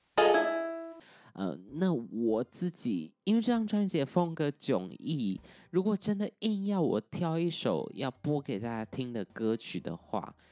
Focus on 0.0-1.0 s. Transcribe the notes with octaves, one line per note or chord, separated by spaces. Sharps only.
F4 G#4 A4 D#5
E4